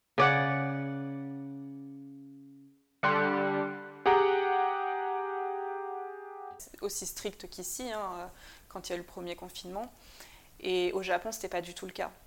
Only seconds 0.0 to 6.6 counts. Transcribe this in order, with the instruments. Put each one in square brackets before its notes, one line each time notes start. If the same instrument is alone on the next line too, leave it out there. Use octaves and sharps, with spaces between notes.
[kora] C#3 D5 F#5
[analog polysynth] D3 G3 [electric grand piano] C6 F#6 C#7
[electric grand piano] G4 G#4 F#5 G5 A#5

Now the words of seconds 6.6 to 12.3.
aussi strict qu'ici. Hein quand il y a eu le premier confinement. Et au Japon, ce n'était pas du tout le cas.